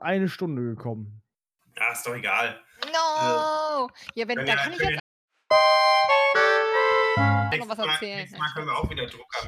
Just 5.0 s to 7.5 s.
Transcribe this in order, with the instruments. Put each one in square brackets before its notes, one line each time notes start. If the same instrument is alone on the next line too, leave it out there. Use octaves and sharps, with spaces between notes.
[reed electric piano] D#5 [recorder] G5 [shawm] C6
[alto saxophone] C#5 [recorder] A5 [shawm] C#6
[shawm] G4 [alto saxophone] A4 [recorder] D5 [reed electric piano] F#6 G#6
[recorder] C5 [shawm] B5
[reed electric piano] G#2 [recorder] C#4 [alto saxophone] F5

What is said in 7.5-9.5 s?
auch noch was Mal- erzählen. Nächstes Mal können wir auch wieder Drucker